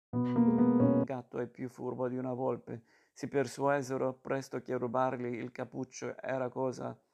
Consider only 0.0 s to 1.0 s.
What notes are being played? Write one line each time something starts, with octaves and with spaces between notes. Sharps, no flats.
B2 B3
A#3
G#3
B3
B2 C#4